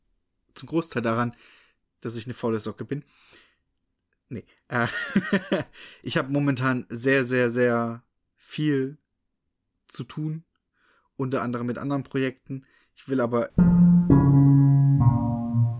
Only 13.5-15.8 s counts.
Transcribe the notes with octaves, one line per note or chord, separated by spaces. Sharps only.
F3
C#3 C#4
A#2